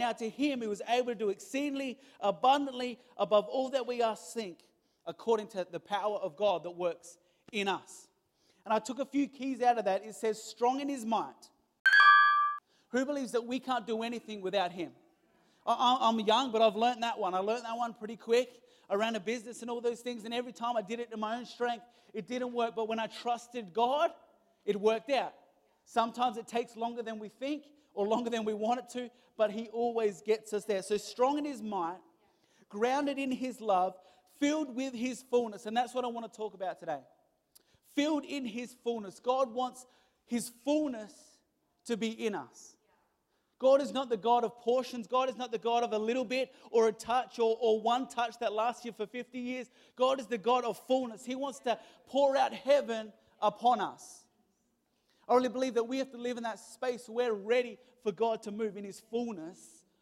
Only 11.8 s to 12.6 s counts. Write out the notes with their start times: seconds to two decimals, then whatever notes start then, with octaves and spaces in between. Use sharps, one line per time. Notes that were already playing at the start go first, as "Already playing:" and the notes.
11.86 G6
11.93 G#6
12.00 D6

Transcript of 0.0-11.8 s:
Now to him who was able to do exceedingly abundantly above all that we ask think, according to the power of God that works in us. And I took a few keys out of that. It says, strong in his might.